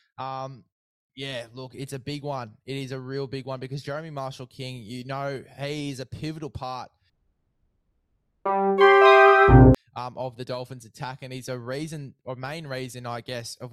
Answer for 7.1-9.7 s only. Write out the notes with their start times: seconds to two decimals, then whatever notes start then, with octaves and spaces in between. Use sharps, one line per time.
8.45 G3
8.78 G4 C#5 C6
9.01 E5 C6 D#6
9.48 A#1 F2 C3